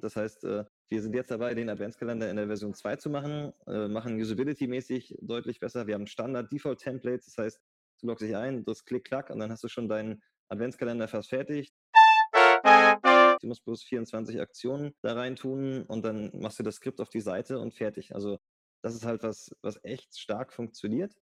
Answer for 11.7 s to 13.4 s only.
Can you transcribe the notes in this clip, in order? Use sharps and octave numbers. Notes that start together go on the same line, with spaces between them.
A5
F4 A4 A#4 C#5 E5 F#5
G#3 C4 A4 D#5 G#5
C4 F4 D5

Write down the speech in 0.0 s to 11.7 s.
Das heißt, äh, wir sind jetzt dabei, den Adventskalender in der Version 2 zu machen, äh, machen Usability-mäßig deutlich besser. Wir haben Standard-Default-Templates, das heißt, du loggst dich ein, drückst Klick-Klack und dann hast du schon deinen Adventskalender fast fertig.